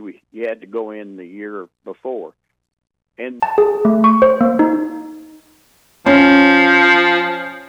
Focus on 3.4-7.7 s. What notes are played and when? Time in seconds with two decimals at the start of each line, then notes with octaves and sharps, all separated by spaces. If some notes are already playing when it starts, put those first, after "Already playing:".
3.42 A5
3.58 G#4
3.85 A3
4.04 C#6
4.22 C5
4.41 A#3
4.59 D#4
6.06 F3 C#4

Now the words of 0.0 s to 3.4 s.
we you had to go in the year before. And